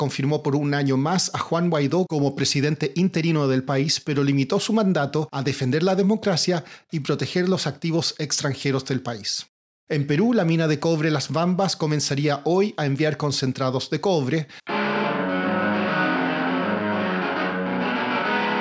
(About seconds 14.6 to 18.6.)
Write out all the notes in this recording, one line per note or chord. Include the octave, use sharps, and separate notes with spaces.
G#3 D4 F4
D3
F#2
F#2
F#3
G#2
G#2
F#3
D#3 D#4 F#4
F2
D#3
F2
F#3
G#2
G#2
F#3
F#2
F#2 F4 G#4
F#2 D#4 F#4
F#2
B2
B2 G#3 B3
B2 A#3 D4
F#3 A#3 D4
G#3 B3 D#4
F3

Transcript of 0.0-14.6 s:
confirmó por un año más a Juan Guaidó como presidente interino del país, pero limitó su mandato a defender la democracia y proteger los activos extranjeros del país. En Perú, la mina de cobre Las Bambas comenzaría hoy a enviar concentrados de cobre